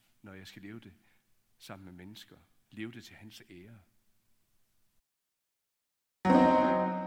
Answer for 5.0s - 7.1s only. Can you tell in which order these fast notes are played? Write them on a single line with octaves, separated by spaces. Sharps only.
F#3 C4 D#4